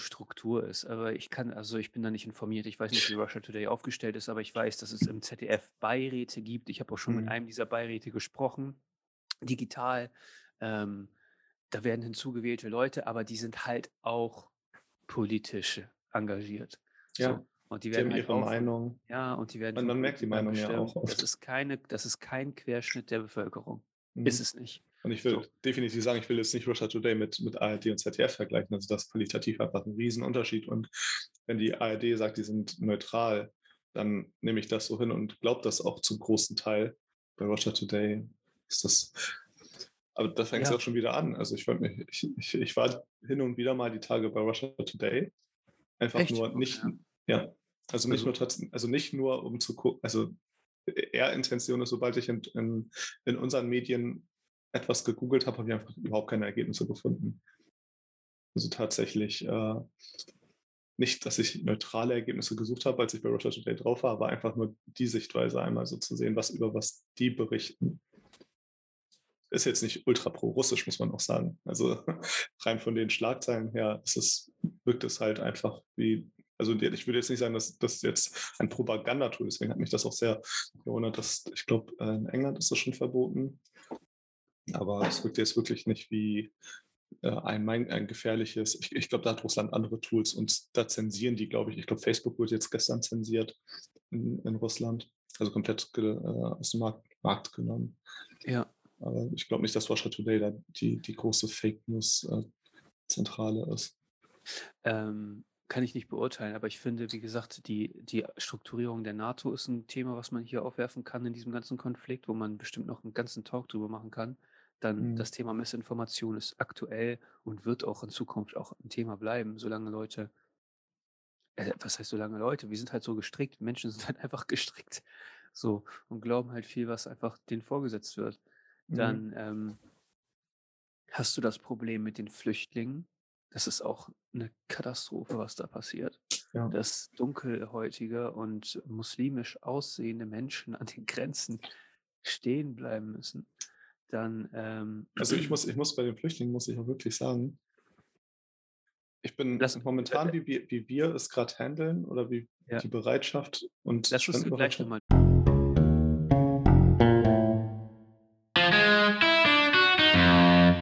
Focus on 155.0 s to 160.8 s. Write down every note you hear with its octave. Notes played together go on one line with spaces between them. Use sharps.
F1
C#2
D#2
C#3
F1
A#2
A2
F3
G#3
E4
D4
F#4
D#4
F2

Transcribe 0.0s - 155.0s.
Struktur ist. Aber ich kann, also ich bin da nicht informiert. Ich weiß nicht, wie Russia Today aufgestellt ist, aber ich weiß, dass es im ZDF Beiräte gibt. Ich habe auch schon mhm. mit einem dieser Beiräte gesprochen, digital. Ähm, da werden hinzugewählte Leute, aber die sind halt auch politisch engagiert. Ja. So. Und die werden die halt ihre auch, Meinung. Ja, und die werden. Und man merkt die Meinung ja auch. Oft. Das ist keine, das ist kein Querschnitt der Bevölkerung. Mhm. Ist es nicht. Und ich will so. definitiv sagen, ich will jetzt nicht Russia Today mit, mit ARD und ZDF vergleichen. Also das ist qualitativ einfach ein Riesenunterschied. Und wenn die ARD sagt, die sind neutral, dann nehme ich das so hin und glaube das auch zum großen Teil. Bei Russia Today ist das. Aber da fängt es ja. auch schon wieder an. Also ich, ich, ich, ich war hin und wieder mal die Tage bei Russia Today. Einfach Echt? nur nicht, ja. Ja. Also nicht also, nur also nicht nur um zu gucken, also eher Intention ist, sobald ich in, in, in unseren Medien etwas gegoogelt habe, habe ich einfach überhaupt keine Ergebnisse gefunden. Also tatsächlich äh, nicht, dass ich neutrale Ergebnisse gesucht habe, als ich bei Roger Today drauf war, aber einfach nur die Sichtweise einmal so zu sehen, was über was die berichten. Ist jetzt nicht ultra pro-russisch, muss man auch sagen. Also rein von den Schlagzeilen her ist es, wirkt es halt einfach wie also ich würde jetzt nicht sagen, dass das jetzt ein Propagandatool ist. Deswegen hat mich das auch sehr gewundert, dass ich glaube, in England ist das schon verboten. Aber es wirkt jetzt wirklich nicht wie äh, ein, ein gefährliches. Ich, ich glaube, da hat Russland andere Tools und da zensieren die, glaube ich. Ich glaube, Facebook wurde jetzt gestern zensiert in, in Russland. Also komplett äh, aus dem Markt, Markt, genommen. Ja. Aber ich glaube nicht, dass Russia Today da die, die große Fake News-Zentrale äh, ist. Ähm, kann ich nicht beurteilen, aber ich finde, wie gesagt, die, die Strukturierung der NATO ist ein Thema, was man hier aufwerfen kann in diesem ganzen Konflikt, wo man bestimmt noch einen ganzen Talk drüber machen kann. Dann mhm. das Thema Missinformation ist aktuell und wird auch in Zukunft auch ein Thema bleiben, solange Leute, äh, was heißt solange Leute, wir sind halt so gestrickt, Menschen sind halt einfach gestrickt so und glauben halt viel, was einfach denen vorgesetzt wird. Mhm. Dann ähm, hast du das Problem mit den Flüchtlingen, das ist auch eine Katastrophe, was da passiert. Ja. Dass dunkelhäutige und muslimisch aussehende Menschen an den Grenzen stehen bleiben müssen. Dann, ähm, also ich muss, ich muss bei den Flüchtlingen, muss ich auch wirklich sagen, ich bin Lass, momentan, äh, wie, wie wir es gerade handeln oder wie ja. die Bereitschaft und Lass uns da gleich nochmal